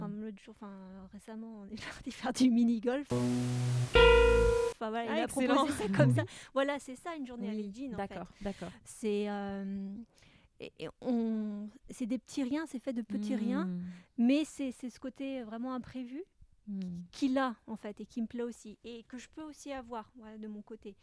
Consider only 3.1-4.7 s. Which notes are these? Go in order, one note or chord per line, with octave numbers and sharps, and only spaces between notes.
B2
A1 A#4 B4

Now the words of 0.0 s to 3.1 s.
comme l'autre jour, enfin récemment, on est parti faire du mini golf.